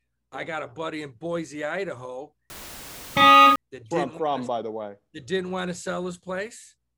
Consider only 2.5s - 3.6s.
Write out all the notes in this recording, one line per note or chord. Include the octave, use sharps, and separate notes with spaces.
C#4 D#6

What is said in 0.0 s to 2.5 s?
I got a buddy in Boise, Idaho